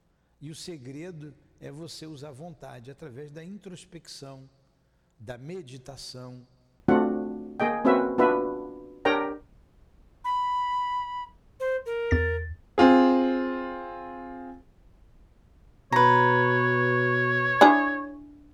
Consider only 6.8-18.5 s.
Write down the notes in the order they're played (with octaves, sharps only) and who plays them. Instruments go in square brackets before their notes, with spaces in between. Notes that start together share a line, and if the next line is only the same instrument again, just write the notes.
[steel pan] A3 C4 D4 F4 F#4 F#5
A#3 G#4 D#5 G5
A#3 C4 C#4 F#4 B4 E5
B3 D4 F4 F#4 B4 E5
D4 G4 A#4 C#5 G5 A#5
[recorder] B5
C5
A#4
[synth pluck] E2 A6
[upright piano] C4 F4 G#4
[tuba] B2 [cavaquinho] B4 A#5 [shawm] C#5
[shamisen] D4 E4 G#4